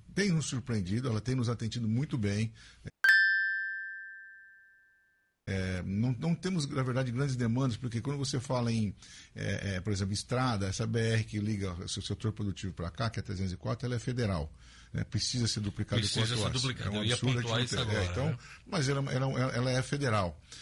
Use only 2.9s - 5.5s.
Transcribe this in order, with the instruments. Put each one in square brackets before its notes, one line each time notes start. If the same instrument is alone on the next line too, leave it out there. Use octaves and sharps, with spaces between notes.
[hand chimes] G6 A6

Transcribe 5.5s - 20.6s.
Não, não, temos, na verdade, grandes demandas, porque quando você fala em, por exemplo, estrada, essa BR que liga o setor produtivo para cá, que é 304, ela é federal. Né? Precisa ser duplicada Precisa ser duplicada. É um absurdo Eu ia isso agora, então, né? Mas ela, ela, ela é federal.